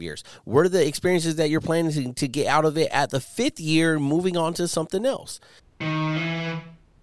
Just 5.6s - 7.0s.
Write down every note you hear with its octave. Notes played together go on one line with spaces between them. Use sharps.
D#3
E3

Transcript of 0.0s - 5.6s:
years? What are the experiences that you're planning to, to get out of it at the fifth year, moving on to something else?